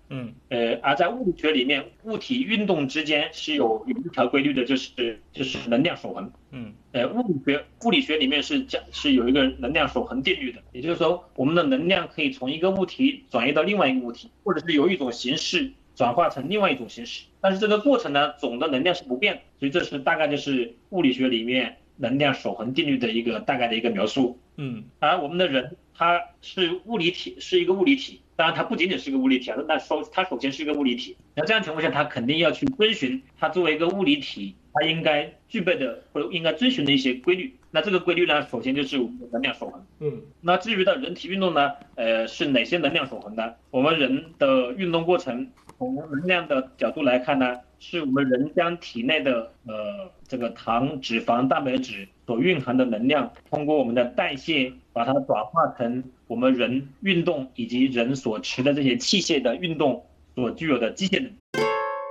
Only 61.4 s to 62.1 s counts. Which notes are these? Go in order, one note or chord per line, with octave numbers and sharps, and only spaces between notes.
A4 C5 C#5